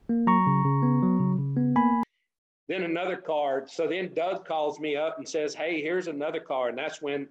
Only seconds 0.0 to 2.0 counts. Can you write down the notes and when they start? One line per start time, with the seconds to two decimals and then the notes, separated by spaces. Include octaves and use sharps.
0.09 A#3
0.27 F#3 A#5 C#6
0.47 C#3
0.65 C#3
0.83 B3
1.02 F#3
1.20 C#3
1.39 C#3
1.57 B3
1.76 A#3 G#5 B5